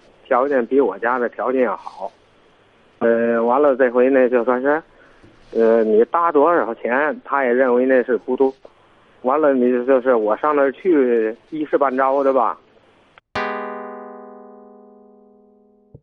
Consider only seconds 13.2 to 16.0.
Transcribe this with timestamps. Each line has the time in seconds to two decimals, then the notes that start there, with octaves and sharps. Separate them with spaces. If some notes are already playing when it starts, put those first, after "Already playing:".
13.35 G#3 B3 G4